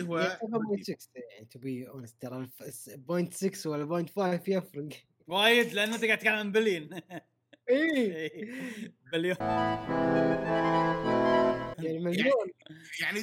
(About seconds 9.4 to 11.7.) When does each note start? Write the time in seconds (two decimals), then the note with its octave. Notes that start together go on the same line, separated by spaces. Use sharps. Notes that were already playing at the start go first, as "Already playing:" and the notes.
Already playing: A2 E3 B3 E4
9.48 A5
9.56 B5
9.86 C3 E3 G#3 C4 E4
10.15 G#5
10.30 G#5
10.44 E3 A3 C4 E4 A5
10.54 B5
10.64 C6
10.73 B5
11.03 B2 A3 C4 E4 B5
11.25 C6
11.33 B5